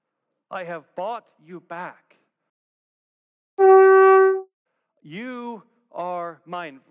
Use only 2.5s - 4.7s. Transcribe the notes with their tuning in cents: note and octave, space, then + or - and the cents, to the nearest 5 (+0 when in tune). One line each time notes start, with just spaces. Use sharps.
G4 -40